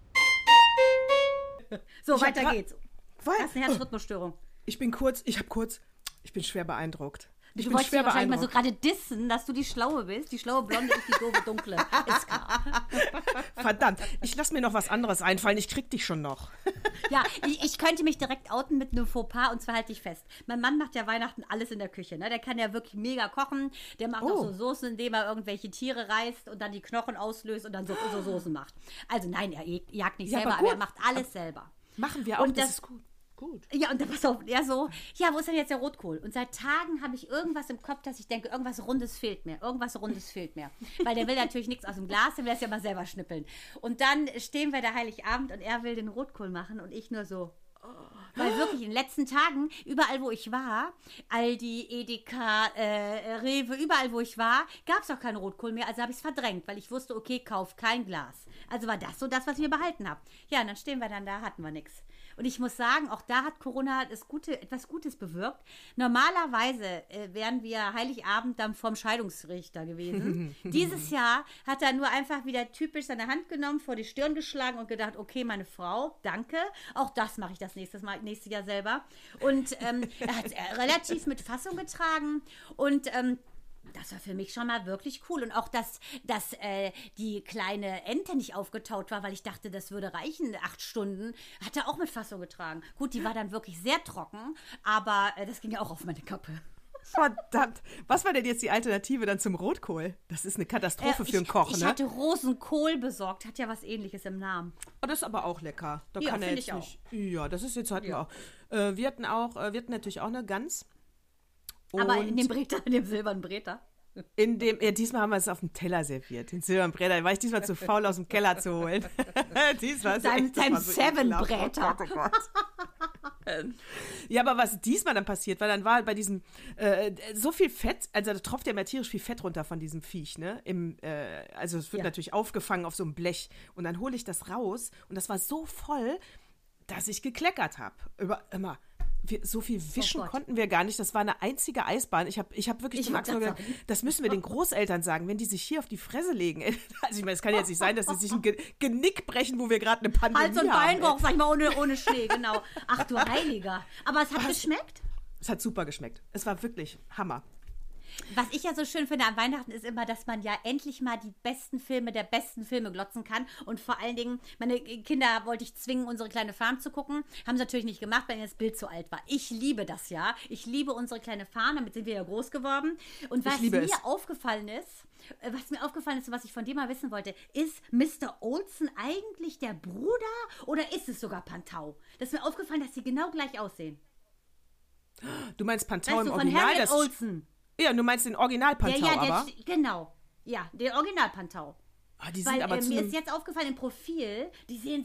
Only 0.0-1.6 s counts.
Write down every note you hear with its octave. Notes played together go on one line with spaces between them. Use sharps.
C6
A#5
C5
C#5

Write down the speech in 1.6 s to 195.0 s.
So, Ich hab weiter geht's. Das ist eine Herzrhythmusstörung. Ich bin kurz, ich habe kurz, ich bin schwer beeindruckt. Ich Du bin wolltest schwer wahrscheinlich mal so gerade dissen, dass du die Schlaue bist. Die schlaue Blonde ist die doofe Dunkle. Ist klar. Verdammt, ich lass mir noch was anderes einfallen. Ich krieg dich schon noch. Ja, ich, ich könnte mich direkt outen mit einem Fauxpas und zwar halte ich fest. Mein Mann macht ja Weihnachten alles in der Küche. Ne? Der kann ja wirklich mega kochen. Der macht Oh. auch so Soßen, indem er irgendwelche Tiere reißt und dann die Knochen auslöst und dann so, so Soßen macht. Also nein, er jag- jagt nicht Ja, selber, aber aber, er macht alles selber. Machen wir auch, Und das, das- ist gut. Gut. Ja, und dann pass auf, er so, ja, wo ist denn jetzt der Rotkohl? Und seit Tagen habe ich irgendwas im Kopf, dass ich denke, irgendwas Rundes fehlt mir, irgendwas Rundes fehlt mir. Weil der will natürlich nichts aus dem Glas, der will das ja mal selber schnippeln. Und dann stehen wir da Heiligabend und er will den Rotkohl machen und ich nur so, weil wirklich in den letzten Tagen, überall wo ich war, Aldi, Edeka, äh, Rewe, überall wo ich war, gab es auch keinen Rotkohl mehr. Also habe ich es verdrängt, weil ich wusste, okay, kauf kein Glas. Also war das so das, was ich mir behalten habe. Ja, und dann stehen wir dann da, hatten wir nichts. Und ich muss sagen, auch da hat Corona das Gute, etwas Gutes bewirkt. Normalerweise äh, wären wir Heiligabend dann vorm Scheidungsrichter gewesen. Dieses Jahr hat er nur einfach wieder typisch seine Hand genommen, vor die Stirn geschlagen und gedacht, okay, meine Frau, danke. Auch das mache ich das nächstes Mal, nächstes Jahr selber. Und ähm, er hat es relativ mit Fassung getragen und ähm, das war für mich schon mal wirklich cool. Und auch, dass, dass äh, die kleine Ente nicht aufgetaut war, weil ich dachte, das würde reichen, acht Stunden, hat er auch mit Fassung getragen. Gut, die war dann wirklich sehr trocken, aber äh, das ging ja auch auf meine Kappe. Verdammt. Was war denn jetzt die Alternative dann zum Rotkohl? Das ist eine Katastrophe Äh, für einen ich, Koch, ich ne? hatte Rosenkohl besorgt, hat ja was ähnliches im Namen. Oh, das ist aber auch lecker. Da Ja, kann er jetzt ich nicht. Ja, das ist jetzt hatten Ja. wir auch. Äh, wir hatten auch, äh, wir hatten natürlich auch eine Gans. Aber in dem Breter, in dem silbernen Breter. in dem, ja, diesmal haben wir es auf dem Teller serviert, den Silberbretter. Da war ich diesmal zu faul, aus dem Keller zu holen. diesmal ist Dein- dein so. Seven-Bretter. Oh Gott, oh Gott. ja, aber was diesmal dann passiert, weil dann war bei diesem äh, so viel Fett, also da tropft ja immer tierisch viel Fett runter von diesem Viech, ne? Im, äh, also es wird Ja. natürlich aufgefangen auf so einem Blech und dann hole ich das raus und das war so voll, dass ich gekleckert habe. Über immer. Wir, so viel wischen Oh konnten wir gar nicht. Das war eine einzige Eisbahn. Ich habe ich hab wirklich Ich zu Max wollte nur grad gesagt, das müssen wir den Großeltern sagen, wenn die sich hier auf die Fresse legen. Also ich meine, es kann jetzt nicht sein, dass sie sich ein Ge Genick brechen, wo wir gerade eine Pandemie Hals- und haben. Beinbruch, sag ich mal, ohne, ohne Schnee, genau. Ach du Heiliger. Aber es hat geschmeckt? Es hat super geschmeckt. Es war wirklich Hammer. Was ich ja so schön finde an Weihnachten ist immer, dass man ja endlich mal die besten Filme der besten Filme glotzen kann. Und vor allen Dingen, meine Kinder wollte ich zwingen, unsere kleine Farm zu gucken. Haben sie natürlich nicht gemacht, weil ihnen das Bild zu alt war. Ich liebe das ja. Ich liebe unsere kleine Farm, damit sind wir ja groß geworden. Und was mir es. aufgefallen ist, äh, was mir aufgefallen ist und was ich von dir mal wissen wollte, ist Mr. Olsen eigentlich der Bruder oder ist es sogar Pantau? Das ist mir aufgefallen, dass sie genau gleich aussehen. Du meinst Pantau Weißt im du, von Original? Harriet das, Olsen. Ja, du meinst den Original Pantau, ja, ja, aber? genau. Ja, der Original Pantau. Ah, die sind Weil aber äh, zu mir ist jetzt aufgefallen im Profil, die sehen